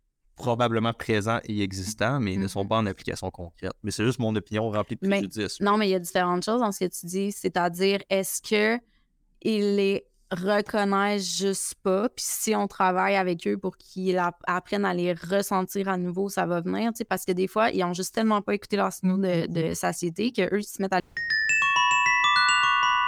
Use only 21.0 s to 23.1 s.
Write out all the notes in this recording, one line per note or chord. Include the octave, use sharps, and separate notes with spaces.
A#6
A6
E7
C#6
B5
E7
B6
D6
F#6
F7
C#6
B5